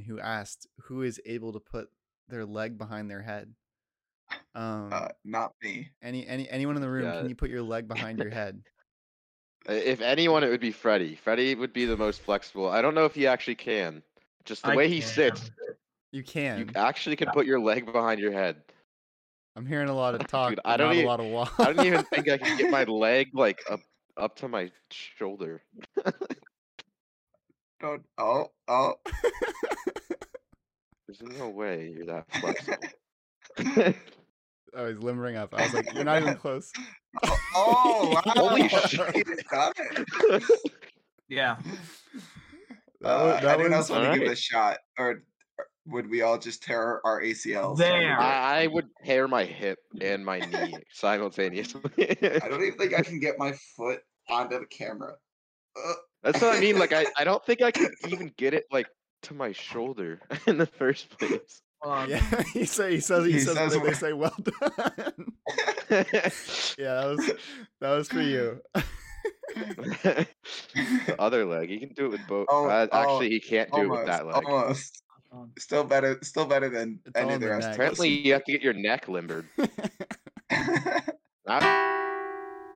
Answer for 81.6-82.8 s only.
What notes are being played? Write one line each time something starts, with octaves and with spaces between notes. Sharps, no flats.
E4 F#4 G4